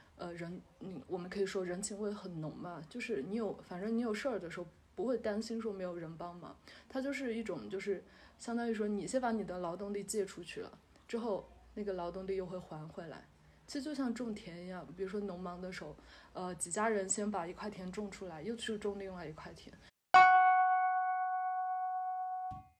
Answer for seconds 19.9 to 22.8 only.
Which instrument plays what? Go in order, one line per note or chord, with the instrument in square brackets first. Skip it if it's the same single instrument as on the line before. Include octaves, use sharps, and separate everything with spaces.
[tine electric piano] F#5 C#6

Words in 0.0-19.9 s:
呃，人，你我们可以说人情味很浓嘛，就是你有，反正你有事儿的时候不会担心说没有人帮忙，它就是一种就是相当于说你先把你的劳动力借出去了，之后那个劳动力又会还回来。其实就像种田一样，比如说农忙的时候，呃，几家人先把一块田种出来，又去种另外一块田，